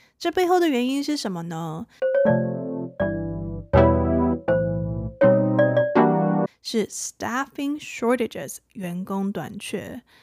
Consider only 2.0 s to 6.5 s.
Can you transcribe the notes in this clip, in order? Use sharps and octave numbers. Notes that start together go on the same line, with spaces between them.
C5
C#5
C3 F3 A3 D5
G1 G2 E3 D5
E2 B2 G3 B3 E4 C#5
B1 A2 E3 C5
B2 G3 C4 D#4 C#5
D5
D5
E3 G3 A#3 D4 F#4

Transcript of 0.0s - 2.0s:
这背后的原因是什么呢？